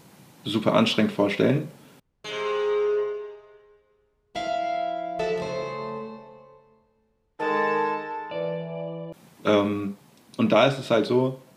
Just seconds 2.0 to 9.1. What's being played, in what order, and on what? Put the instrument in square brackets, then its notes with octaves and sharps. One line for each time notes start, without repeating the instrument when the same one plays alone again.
[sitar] C3 G#3
[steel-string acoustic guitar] F3 E4 E5 F5
F3 F#4 A4 E5
C#3 A3 C5
[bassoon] D#3 [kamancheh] G#3 A4 [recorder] A5
[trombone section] E3 [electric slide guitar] D5